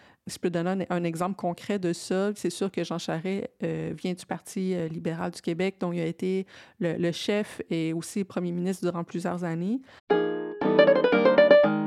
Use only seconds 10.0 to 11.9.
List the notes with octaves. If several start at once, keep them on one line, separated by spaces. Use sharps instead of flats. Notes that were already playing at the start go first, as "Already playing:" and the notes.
F3 A#3 D#4 G#4
E3 G3 B3 D#4 A4
D5
C#5
C5
B4
D#3 G3 A#3 D4 A#4
C5
D5
D5
D#3 G#3